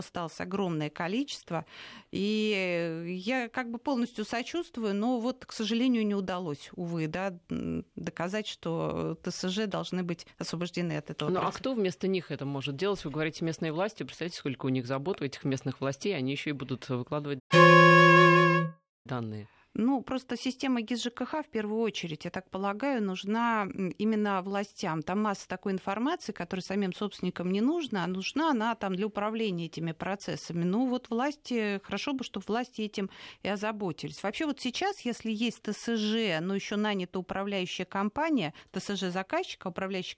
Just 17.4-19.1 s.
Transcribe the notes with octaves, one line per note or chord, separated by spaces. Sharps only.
E3 F4 C5 C#5 C6